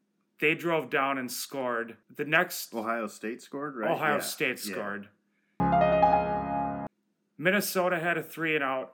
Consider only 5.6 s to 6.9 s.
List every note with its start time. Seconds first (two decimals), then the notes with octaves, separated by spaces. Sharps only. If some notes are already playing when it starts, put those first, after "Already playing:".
Already playing: C#2 C#3 F3 G#5
5.72 F5
5.81 D#5
5.92 D#5
6.02 G#5
6.12 G#5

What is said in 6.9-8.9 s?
Minnesota had a three and out.